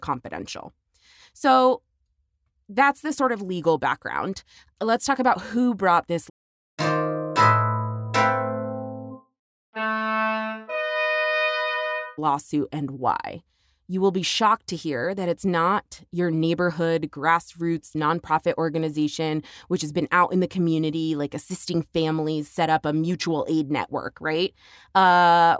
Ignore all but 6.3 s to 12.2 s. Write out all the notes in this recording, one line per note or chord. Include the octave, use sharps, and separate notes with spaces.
D#3 F4 C5 D5
A2 E4 A4 B4 D#5 C6
A3 C4 A4 B4 F5 G5
A3
B4 D#5